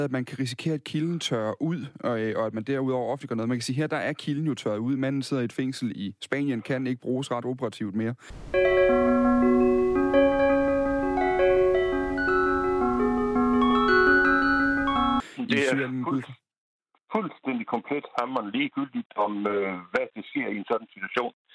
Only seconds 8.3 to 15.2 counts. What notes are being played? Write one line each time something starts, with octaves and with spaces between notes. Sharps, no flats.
F#4 C#5
E5
F#4
C#5
B3
B3
B3
F#4
F#4
F#4
C#4
C#4 C#5
C#4
C#5
C#4
C#4
C#4
F#4
F#5
F#4 E5
F#4 C#5
F#4
F#4 E5
C#4
C#4
F#6
F#4 E6
C#4
F#4
B3
G#4
G#4
B3
G#4
C#6
G#4 E6
F#4 F#6
C#4 F#6
C#4 E6
C#4 F#6
C#4
C#4
C#6
B3 E6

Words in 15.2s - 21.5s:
Det er Syrien, fuld, fuldstændig komplet hammeren ligegyldigt om, øh, hvad der sker i en sådan situation.